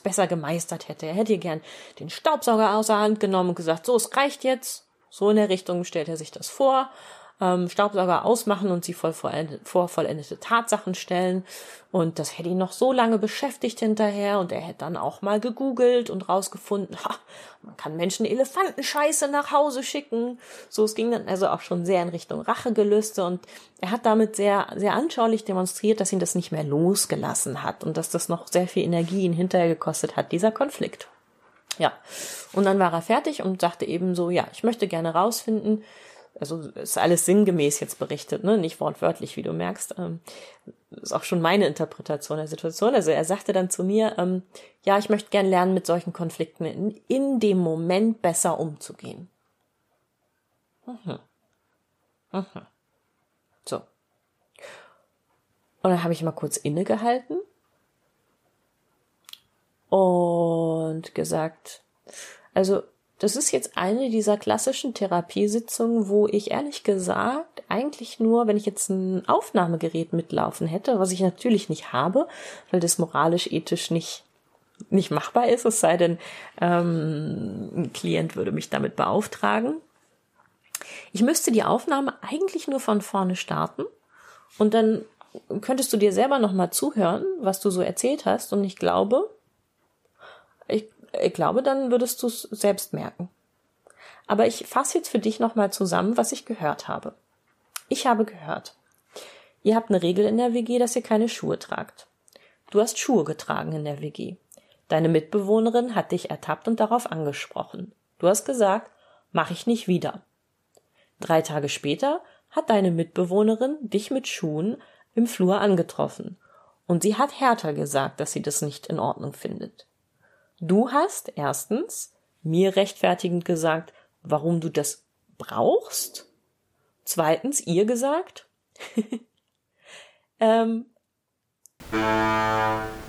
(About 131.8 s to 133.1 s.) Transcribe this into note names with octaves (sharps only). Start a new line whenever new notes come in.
A2